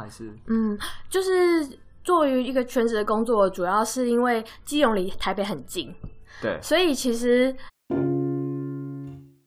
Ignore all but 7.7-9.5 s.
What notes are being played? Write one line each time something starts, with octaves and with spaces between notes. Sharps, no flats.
C#3 F4